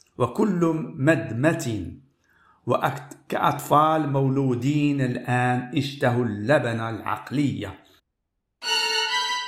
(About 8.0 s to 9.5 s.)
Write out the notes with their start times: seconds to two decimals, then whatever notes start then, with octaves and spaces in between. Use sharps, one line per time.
8.63 A4 A#5 F6 F#6
9.08 B5 G6 B6